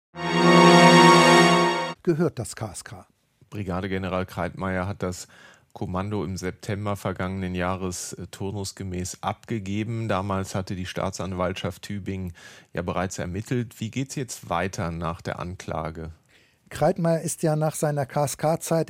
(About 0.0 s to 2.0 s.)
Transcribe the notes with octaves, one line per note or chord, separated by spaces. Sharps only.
E2 F3 A#5 C#6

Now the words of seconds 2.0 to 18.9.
gehört das KSK. Brigadegeneral Kreitmeier hat das Kommando im September vergangenen Jahres äh, turnusgemäß abgegeben. Damals hatte die Staatsanwaltschaft Tübingen ja bereits ermittelt. Wie geht es jetzt weiter nach der Anklage? Kreitmeier ist ja nach seiner KSK-Zeit